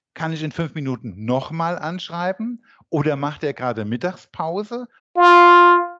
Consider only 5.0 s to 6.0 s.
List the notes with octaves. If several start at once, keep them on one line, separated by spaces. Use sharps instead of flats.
F4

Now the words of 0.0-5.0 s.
Kann ich in fünf Minuten nochmal anschreiben? Oder macht er gerade Mittagspause?